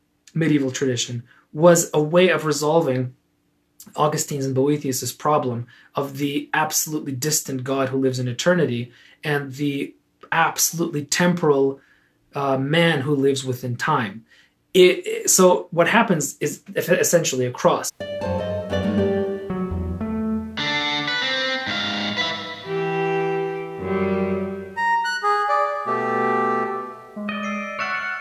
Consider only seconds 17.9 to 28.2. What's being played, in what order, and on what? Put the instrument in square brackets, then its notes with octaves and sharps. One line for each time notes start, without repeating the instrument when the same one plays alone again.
[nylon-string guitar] D5
F#2 C5 A5
A4 D#5
F#2 B3 A4 D5
G#3 A3 D#4 A#4
G4 D5
[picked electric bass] F#3
E2
A3
[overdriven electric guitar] D3 D4
B4
C4
G#2 F5
B4 E5
[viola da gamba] E3 G4
F#2 G3
[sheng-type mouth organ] A#5
F#6
G#4
D5
[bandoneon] B2 A3 G4
[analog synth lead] G#3
[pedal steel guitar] D5 D#5 [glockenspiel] G7
[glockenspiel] E6 C7 D7
[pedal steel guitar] C#5 E5 F#5 [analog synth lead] F6 [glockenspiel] F#6 A6 C#7
[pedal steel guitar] F#5